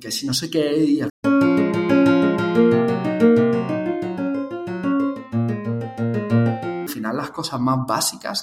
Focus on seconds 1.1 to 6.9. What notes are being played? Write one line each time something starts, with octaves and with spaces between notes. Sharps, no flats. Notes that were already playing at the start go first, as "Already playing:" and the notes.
C#4
F3
G#3
F3
C#4
F3
G#3
F3
A#3
C3
F#3
D#4
A#3
C3
F#3
D#4
F4
F#3
C#4
C5
F4
F#3
C#4
C5
C4
A#2
G#3
A#2
C4
A#2
G#3
A#2
C4
F3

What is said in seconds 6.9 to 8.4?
final las cosas más básicas